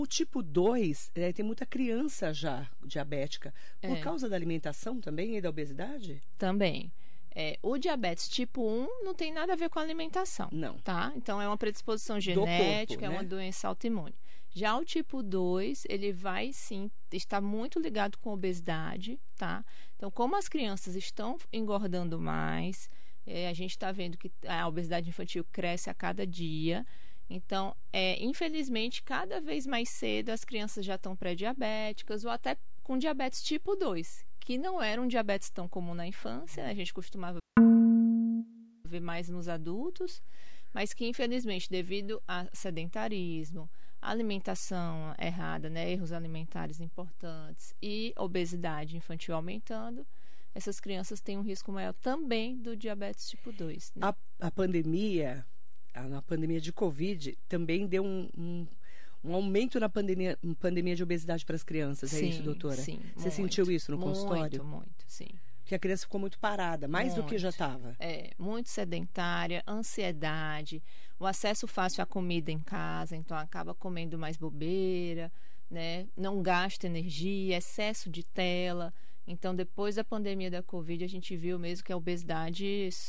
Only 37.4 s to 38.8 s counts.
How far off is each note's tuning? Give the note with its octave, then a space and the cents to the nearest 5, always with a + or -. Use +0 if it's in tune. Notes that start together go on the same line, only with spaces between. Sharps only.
A#3 -35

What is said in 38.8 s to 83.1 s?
ver mais nos adultos, mas que infelizmente, devido a sedentarismo, alimentação errada, né, erros alimentares importantes e obesidade infantil aumentando, essas crianças têm um risco maior também do diabetes tipo 2. Né? A, a pandemia, a, na pandemia de Covid, também deu um, um, um aumento na pandemia, pandemia de obesidade para as crianças, é isso, doutora? Sim, Você muito, sentiu isso no muito, consultório? Muito, muito, sim. Porque a criança ficou muito parada, mais do que já Muito. estava. É, muito sedentária, ansiedade, o acesso fácil à comida em casa, então acaba comendo mais bobeira, né? Não gasta energia, excesso de tela. Então, depois da pandemia da Covid, a gente viu mesmo que a obesidade